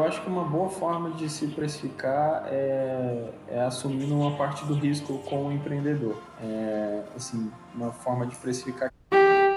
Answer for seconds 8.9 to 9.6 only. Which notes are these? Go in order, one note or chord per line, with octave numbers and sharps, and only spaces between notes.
G4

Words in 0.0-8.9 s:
acho que uma boa forma de se precificar é, é assumindo uma parte do risco com o empreendedor. É, assim, uma forma de precificar